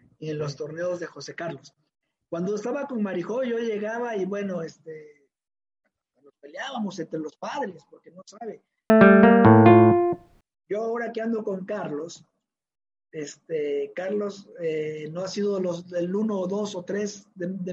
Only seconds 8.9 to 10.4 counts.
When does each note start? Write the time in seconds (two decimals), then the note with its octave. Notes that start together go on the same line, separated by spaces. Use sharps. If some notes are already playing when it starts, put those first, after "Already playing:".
Already playing: A3
9.01 G3
9.23 A#3
9.45 A2
9.66 F4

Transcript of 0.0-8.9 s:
en los torneos de José Carlos. Cuando estaba con Marijó, yo llegaba y bueno, este, nos peleábamos entre los padres, porque no sabe.